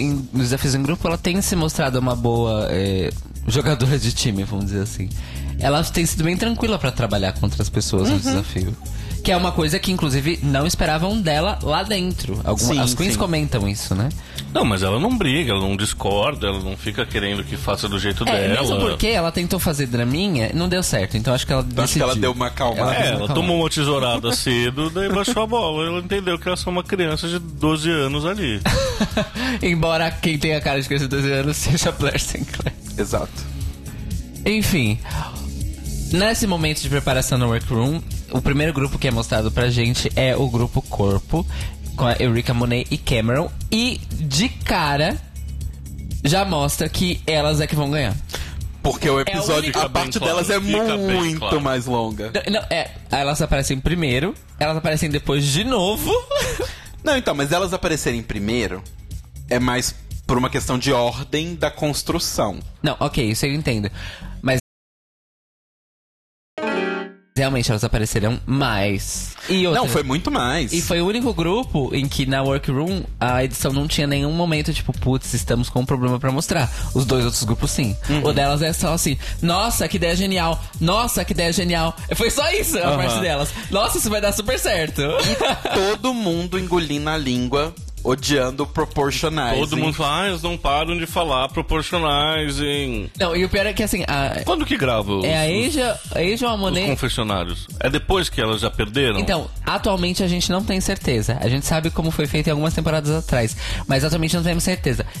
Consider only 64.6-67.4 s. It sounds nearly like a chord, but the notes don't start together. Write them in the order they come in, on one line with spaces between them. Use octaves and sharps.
D#4 A3 C#4 F#3 G4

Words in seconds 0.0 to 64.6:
em, nos desafios em grupo ela tem se mostrado uma boa é, jogadora de time, vamos dizer assim. Ela tem sido bem tranquila pra trabalhar com outras pessoas Uhum. no desafio. Que é uma coisa que, inclusive, não esperavam dela lá dentro. Alguma- Sim, as queens sim. comentam isso, né? Não, mas ela não briga, ela não discorda, ela não fica querendo que faça do jeito É, dela. mesmo porque ela tentou fazer draminha, não deu certo. Então acho que ela Acho que decidiu. ela deu uma acalmada. É, ela tomou uma tesourada cedo, daí baixou a bola. Ela entendeu que ela é só uma criança de 12 anos ali. Embora quem tenha cara de criança de 12 anos seja Blair Sinclair. Exato. Enfim, nesse momento de preparação no workroom, o primeiro grupo que é mostrado pra gente é o grupo Corpo, com a Eureka Monet e Cameron. E de cara já mostra que elas é que vão ganhar. Porque o episódio, único- a bem parte claro, delas é muito claro. mais longa. Não, é, elas aparecem primeiro, elas aparecem depois de novo. Não, então, mas elas aparecerem primeiro é mais por uma questão de ordem da construção. Não, ok, isso eu entendo. Mas